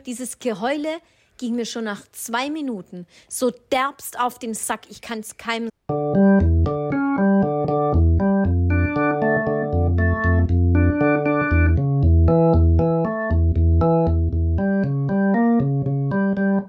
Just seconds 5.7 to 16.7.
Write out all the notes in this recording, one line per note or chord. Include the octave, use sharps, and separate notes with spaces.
D3
G3
E2
D3
C#4
G3
D3
D3
E2
G3
F2
D4
D3
A3
D3
F2
A3
F2
F2
D4
D3
D4
E2
C#3
E2
E3
E2
E3
A3
E2
E2
E3
E2
E2
G3
C#3
G3
A#3
C#3
C#3
G3
G3